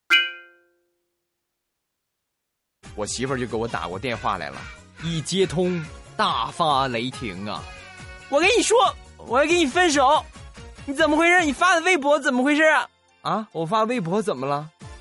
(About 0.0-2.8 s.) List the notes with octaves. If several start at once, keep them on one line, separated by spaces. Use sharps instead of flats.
F6 G6 C7 D7 D#7 F#7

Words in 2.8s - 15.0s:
我媳妇儿就给我打过电话来了，一接通大发雷霆啊！我跟你说，我要跟你分手，你怎么回事？你发的微博怎么回事啊？啊，我发微博怎么了？